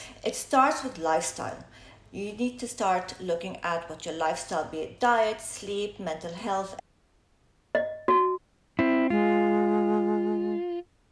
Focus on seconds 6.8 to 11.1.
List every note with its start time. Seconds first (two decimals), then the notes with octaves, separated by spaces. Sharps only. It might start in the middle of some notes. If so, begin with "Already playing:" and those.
7.75 D#5
8.08 F#4
8.79 C4 E4
9.10 G#3 F4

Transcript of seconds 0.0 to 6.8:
it starts with lifestyle. You need to start looking at what your lifestyle, be it diet, sleep, mental health,